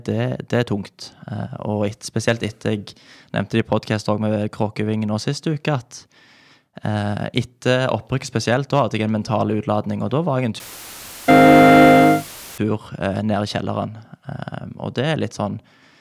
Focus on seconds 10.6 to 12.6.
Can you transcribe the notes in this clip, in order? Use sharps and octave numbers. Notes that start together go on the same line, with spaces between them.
G#2 D#3 C4 F5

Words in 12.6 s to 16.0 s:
tur eh, ned i kjelleren. Og det er litt sånn